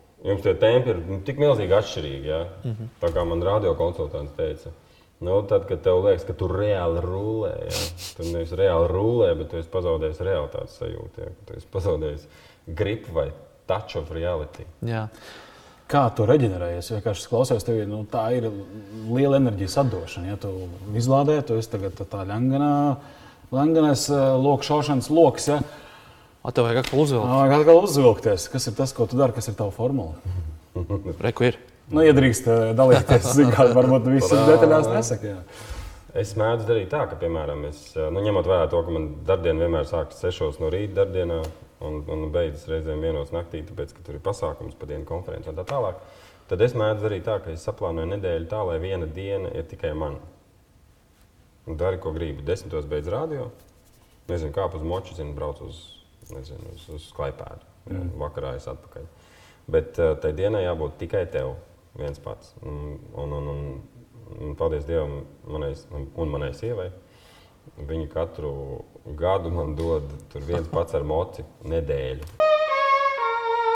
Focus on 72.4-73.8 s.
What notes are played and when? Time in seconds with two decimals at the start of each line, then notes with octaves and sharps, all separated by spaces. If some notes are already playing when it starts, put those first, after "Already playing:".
Already playing: D#5
72.71 C#5
73.22 A#4